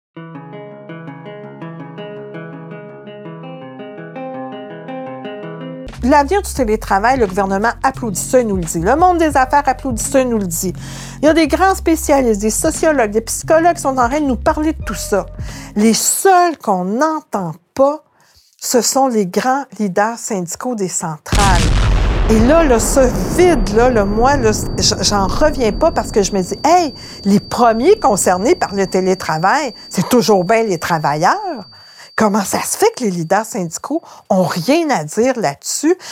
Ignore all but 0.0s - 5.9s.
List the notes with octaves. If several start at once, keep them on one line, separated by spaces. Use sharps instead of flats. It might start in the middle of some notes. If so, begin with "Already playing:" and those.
E3
C#3
G#3
C#2
E3
C#3
G#3
C#2
E3
C#3
G#3
C#2
E3
C#3
G#3
C#2
G#3
E3
C4
C3
G#3
E3
C4
C3
G#3
E3
C4
C3
G#3
E3
C4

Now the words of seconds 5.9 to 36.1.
l'avenir du télétravail, le gouvernement applaudit ça et nous le dit. Le monde des affaires applaudit ça et nous le dit. Il y a des grands spécialistes, des sociologues, des psychologues qui sont en train de nous parler de tout ça. Les seuls qu'on n'entend pas, ce sont les grands leaders syndicaux des centrales. Et là, là ce vide-là, le moi, j'en reviens pas parce que je me dis, hey, les premiers concernés par le télétravail, c'est toujours bien les travailleurs. Comment ça se fait que les leaders syndicaux ont rien à dire là-dessus